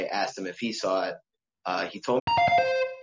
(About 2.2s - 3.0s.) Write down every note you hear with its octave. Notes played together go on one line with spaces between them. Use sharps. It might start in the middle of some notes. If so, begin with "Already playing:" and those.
A#5
F5
F5
C5